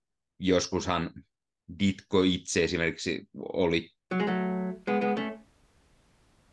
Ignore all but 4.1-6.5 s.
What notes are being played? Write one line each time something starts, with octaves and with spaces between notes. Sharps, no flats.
F#3
G#3
F#3 A3
G#3 B3
G#3 B3
A3 C#4